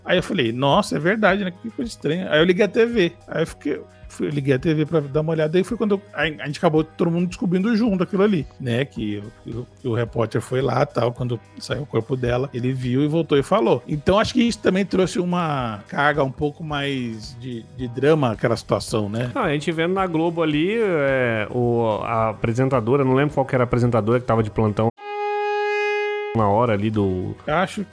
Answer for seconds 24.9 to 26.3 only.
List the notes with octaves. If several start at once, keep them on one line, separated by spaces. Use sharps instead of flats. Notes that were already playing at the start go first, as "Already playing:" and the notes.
G#4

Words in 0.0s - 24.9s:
Aí eu falei, nossa, é verdade, né? Que coisa estranha. Aí eu liguei a TV. Aí eu fiquei. Fui- liguei a TV pra dar uma olhada e foi quando eu- a, a gente acabou todo mundo descobrindo junto aquilo ali, né? Que o, o- o repórter foi lá tal, quando saiu o corpo dela, ele viu e voltou e falou. Então acho que isso também trouxe uma carga um pouco mais de, de drama aquela situação, né? Ah, a gente vendo na Globo ali, é, o, a apresentadora, não lembro qual que era a apresentadora que tava de plantão